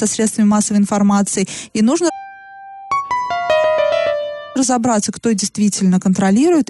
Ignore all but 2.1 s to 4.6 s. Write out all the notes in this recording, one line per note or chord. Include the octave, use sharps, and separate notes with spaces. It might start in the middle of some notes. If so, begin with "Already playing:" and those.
Already playing: G5
C#6
B5
F5
D#5
D#5
D5
E5
D5